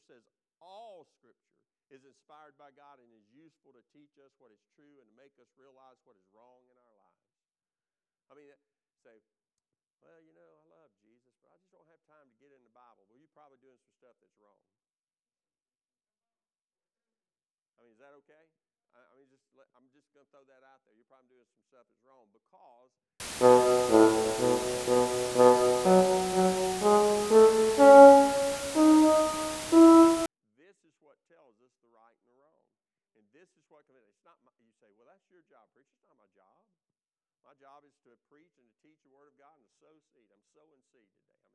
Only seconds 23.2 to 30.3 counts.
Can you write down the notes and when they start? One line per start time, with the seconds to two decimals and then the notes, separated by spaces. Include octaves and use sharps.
23.41 B2
23.90 A2
24.39 B2
24.88 B2
25.36 B2
25.85 F#3
26.34 F#3
26.82 G#3
27.31 A3
27.79 C#4
28.76 D#4
29.73 E4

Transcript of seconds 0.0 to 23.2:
says all scripture is inspired by God and is useful to teach us what is true and to make us realize what is wrong in our lives. I mean, say, well, you know, I love Jesus, but I just don't have time to get in the Bible. Well, you're probably doing some stuff that's wrong. I mean, is that okay? I, mean, just I'm just going to throw that out there. You're probably doing some stuff that's wrong because